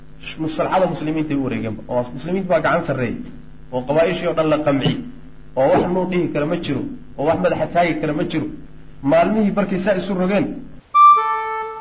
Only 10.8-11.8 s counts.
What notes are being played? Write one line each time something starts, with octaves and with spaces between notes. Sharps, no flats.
D6
A4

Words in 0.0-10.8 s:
Maslaxada muslimiintay u wareegeenba oo muslimiinta baa gacan sarreeyay oo qabaa-ishii oo dhan la qamci. Oo wax nuu dhihi kale ma jiro oo wax madaxa taagi kale ma jiro. Maalmihii markay saa isu rogeen